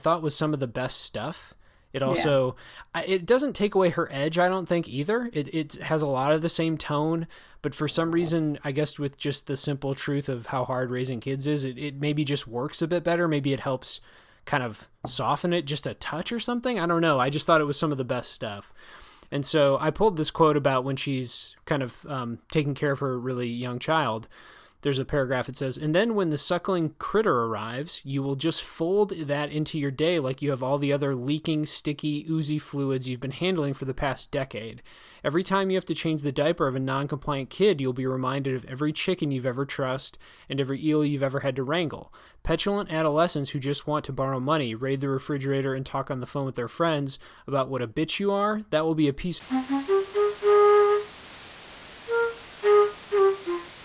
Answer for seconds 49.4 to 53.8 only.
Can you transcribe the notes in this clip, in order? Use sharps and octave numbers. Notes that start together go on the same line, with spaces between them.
C4
C#4
G4
G#4
G#4
A#4
G#4
G#4
G4
F4